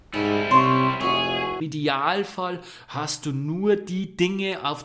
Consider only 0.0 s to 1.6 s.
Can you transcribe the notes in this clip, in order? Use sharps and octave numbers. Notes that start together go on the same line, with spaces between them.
G#2 G3 E4 G#4 A4
C3 C#4 C#5 C6
F1 E4 F#4 G#4 C#5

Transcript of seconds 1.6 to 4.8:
Idealfall hast du nur die Dinge auf